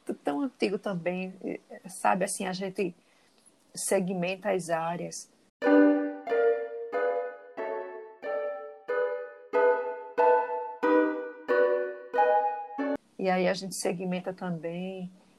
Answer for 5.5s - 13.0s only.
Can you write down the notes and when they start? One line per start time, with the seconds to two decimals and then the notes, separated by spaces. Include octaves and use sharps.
5.62 D4 G4 B4 D5
6.27 A#4 D5 F5
6.92 G#4 B4 D5 F5
7.57 F#4 A4 C#5 E5
8.22 A4 D5 G5
8.88 G#4 B4 D5
9.53 G#4 B4 E5 A5
10.18 B4 E5 A5
10.83 D#4 G4 B4
11.48 F#4 B4 D5
12.13 B4 D#5 G#5
12.78 C#4 F#4 A4 D5